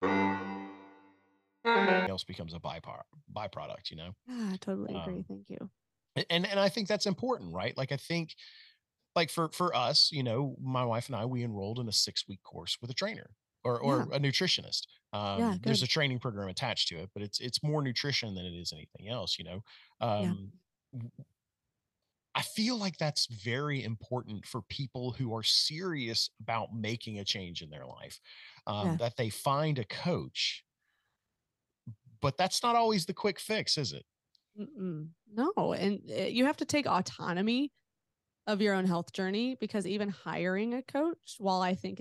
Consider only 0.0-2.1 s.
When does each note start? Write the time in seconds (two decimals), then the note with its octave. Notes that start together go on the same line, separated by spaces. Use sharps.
0.02 F#2
0.07 G2
1.66 A#3
1.76 G3
1.87 F#3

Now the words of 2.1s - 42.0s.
else becomes a byproduct byproduct you know? Ah, i totally agree um, thank you. and and i think that's important right? Like i think like for for us you know my wife and i we enrolled in a six week course with a trainer or or yeah. a nutritionist. Um, yeah, there's a training program attached to it, but it's it's more nutrition than it is anything else. You know, um, yeah. I feel like that's very important for people who are serious about making a change in their life. Um. That they find a coach, but that's not always the quick fix, is it? Mm-mm. No, and eh, you have to take autonomy of your own health journey because even hiring a coach, while I think